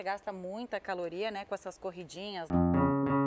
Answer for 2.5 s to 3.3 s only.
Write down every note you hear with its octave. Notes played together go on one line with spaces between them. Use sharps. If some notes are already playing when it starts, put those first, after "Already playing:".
Already playing: F2
C#3
C#3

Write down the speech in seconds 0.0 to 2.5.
gasta muita caloria, né? Com essas corridinhas